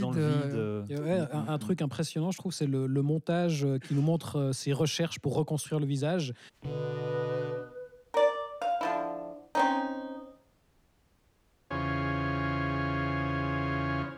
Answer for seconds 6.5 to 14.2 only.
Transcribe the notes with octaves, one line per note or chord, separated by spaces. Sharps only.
B2 D3 B4 D#5
A#4 D5
F5
D3 F3 E4
C4 C#4 D#4
E2 C#3 F4 G#4 C5 C#5